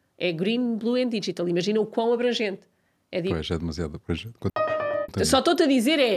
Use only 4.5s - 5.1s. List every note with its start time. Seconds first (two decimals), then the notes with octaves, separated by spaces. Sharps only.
4.56 D#5
4.68 D#5
4.80 D5
4.91 D#5